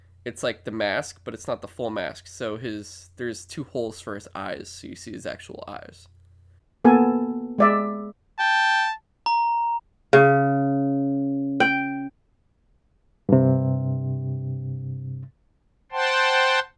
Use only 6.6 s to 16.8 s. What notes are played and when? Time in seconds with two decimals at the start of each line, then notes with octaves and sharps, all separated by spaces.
6.85 A#3 B3 A4 G#5
7.59 G#3 D5 E5
8.39 G5 A5
9.26 A#5
10.13 C#3
11.60 G5
13.29 G2 C3
15.92 C5 F#5 G5 A5 C6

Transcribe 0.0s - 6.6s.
it's like the mask, but it's not the full mask. So his there's two holes for his eyes, so you see his actual eyes.